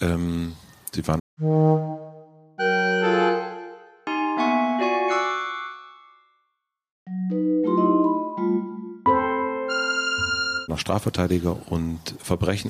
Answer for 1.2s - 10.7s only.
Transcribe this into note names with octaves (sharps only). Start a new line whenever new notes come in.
D#3
F#3 A#4 G5 F#6
F4 G#4 A4
D#4 G4 G#5 C6
A#3 B3 E5 F#5 G#5 C#6
F4 F#4 D5 G#5 C#6
C#6 D6 E6 F#6 C7 C#7
F#3
D#4 B4
F#3 A3 E4 F4 G4 C6
D#4 E4 D#5
B5
G3 A3 F4
C4 A4 C5 B5
F6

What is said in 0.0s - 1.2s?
ähm, Sie waren